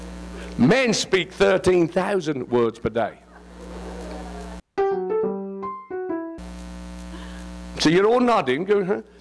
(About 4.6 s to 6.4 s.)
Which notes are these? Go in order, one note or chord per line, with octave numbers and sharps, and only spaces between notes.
G4
F#3
A4
G3
C6
F#4
E4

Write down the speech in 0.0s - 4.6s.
men speak 13,000 words per day.